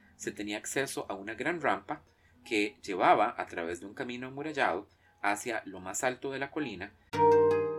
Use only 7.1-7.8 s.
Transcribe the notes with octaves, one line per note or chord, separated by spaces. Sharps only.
G2 D#3 A#4
C5
G#4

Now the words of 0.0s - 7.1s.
se tenía acceso a una gran rampa que llevaba a través de un camino amurallado hacia lo más alto de la colina